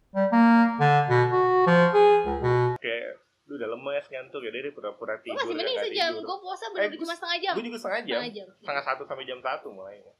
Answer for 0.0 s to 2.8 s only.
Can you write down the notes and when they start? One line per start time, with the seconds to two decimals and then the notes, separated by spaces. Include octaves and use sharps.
0.15 G3
0.32 A#3
0.80 D3
1.09 B2
1.31 F#4
1.66 F3
1.93 G#4
2.26 C#2
2.41 B2